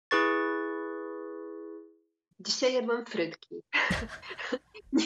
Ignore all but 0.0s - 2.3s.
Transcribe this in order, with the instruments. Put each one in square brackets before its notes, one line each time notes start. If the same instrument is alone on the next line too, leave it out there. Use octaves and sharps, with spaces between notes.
[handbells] E4 G#4 B4 C#6 A6